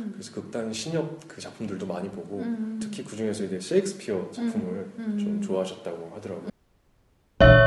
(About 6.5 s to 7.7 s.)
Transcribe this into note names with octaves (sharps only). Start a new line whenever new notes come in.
A#1 D3 C#5 E5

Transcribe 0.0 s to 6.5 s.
그래서 극단 신협 그 작품들도 많이 보고 음. 특히 그 중에서 이제 셰익스피어 작품을 음. 좀 좋아하셨다고 하더라고요.